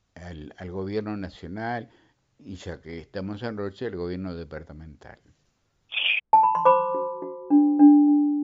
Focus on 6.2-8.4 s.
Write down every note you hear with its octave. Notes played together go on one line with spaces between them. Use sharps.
A5
B5
C6
C5 B5 D6
F#4
F#4
D4
D4
D4